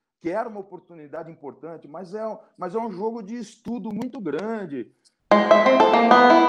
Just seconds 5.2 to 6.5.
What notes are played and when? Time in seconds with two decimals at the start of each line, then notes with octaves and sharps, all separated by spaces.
5.31 G#3
5.51 E5
5.66 C4
5.80 A4
5.93 A#3
6.11 B3
6.30 E4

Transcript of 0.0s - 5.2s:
que era uma oportunidade importante, mas é, mas é um jogo de estudo muito grande.